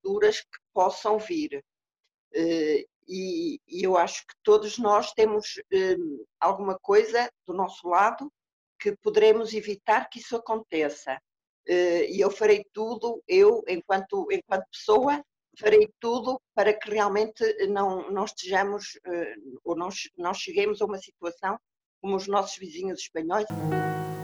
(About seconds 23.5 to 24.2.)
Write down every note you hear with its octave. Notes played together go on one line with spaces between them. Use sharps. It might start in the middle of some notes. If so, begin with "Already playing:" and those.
Already playing: G#2 E3
D#3
F#4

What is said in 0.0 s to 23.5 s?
duras que possam vir. Eh, e, e, eu acho que todos nós temos eh, alguma coisa do nosso lado que poderemos evitar que isso aconteça. Eh, e eu farei tudo, eu, enquanto, enquanto pessoa, farei tudo para que realmente não, não estejamos ou não, não cheguemos a uma situação como os nossos vizinhos espanhóis